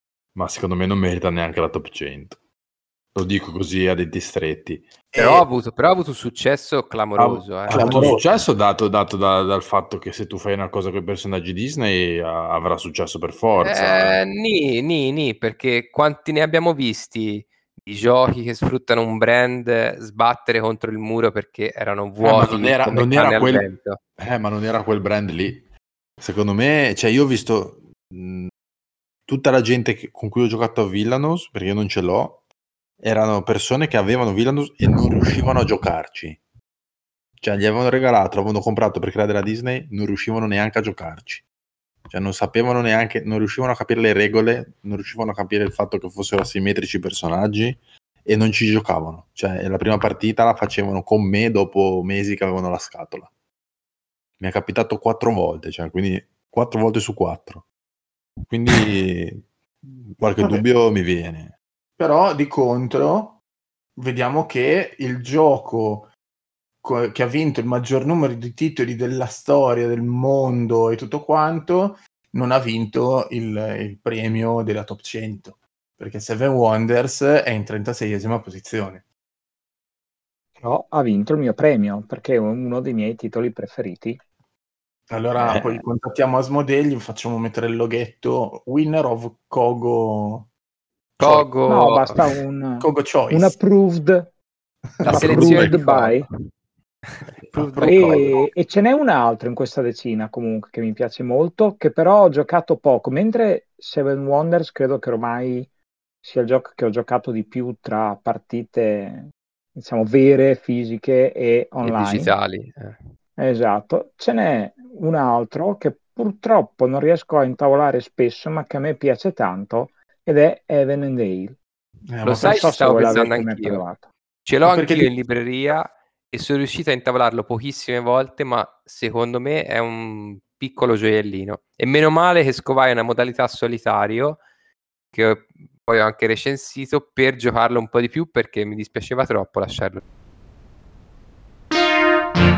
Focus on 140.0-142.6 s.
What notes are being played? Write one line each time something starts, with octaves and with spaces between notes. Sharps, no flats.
D#4 F4
F2 A#2 D3 F3